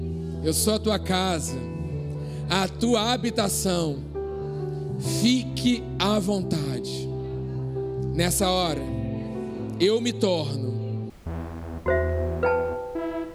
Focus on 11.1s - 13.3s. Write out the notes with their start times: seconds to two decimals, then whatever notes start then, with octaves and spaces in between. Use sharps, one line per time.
11.26 E2
11.86 E2 F#4 C5 E5
12.43 B4 G5 A5
12.95 E4